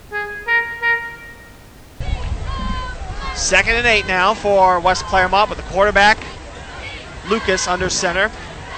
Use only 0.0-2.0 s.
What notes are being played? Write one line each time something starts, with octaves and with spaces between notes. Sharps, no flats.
G#4
A#4
A#4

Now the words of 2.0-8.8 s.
Second and 8 now for West Clermont with the quarterback Lucas under center.